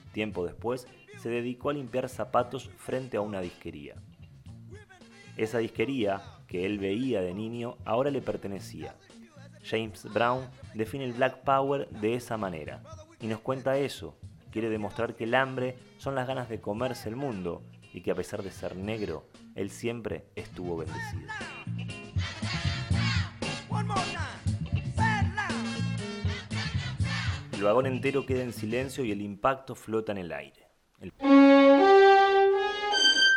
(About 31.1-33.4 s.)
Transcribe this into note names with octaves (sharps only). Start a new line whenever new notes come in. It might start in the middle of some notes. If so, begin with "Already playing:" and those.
C#4
G4
G#4
G6